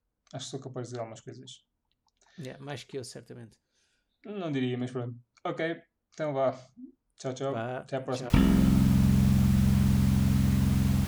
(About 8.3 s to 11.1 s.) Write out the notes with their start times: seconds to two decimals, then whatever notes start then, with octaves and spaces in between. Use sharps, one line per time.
8.33 F1 C2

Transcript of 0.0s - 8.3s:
Acho que sou capaz de dizer algumas coisas. É, mais que eu, certamente. Não diria, mas pronto. Ok, então vá. Tchau, tchau. Vá, Até à próxima.